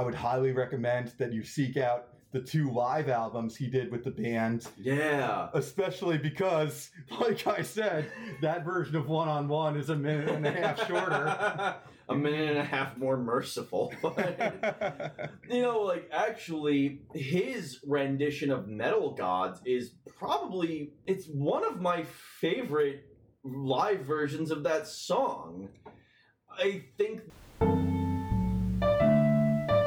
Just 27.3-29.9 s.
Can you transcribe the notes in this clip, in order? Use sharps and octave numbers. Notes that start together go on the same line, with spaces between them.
F#2 E3 G3 C4 A4
B1 A2 F#3
D5
G2 D3 A3 D4 E5
A2 F#3 D5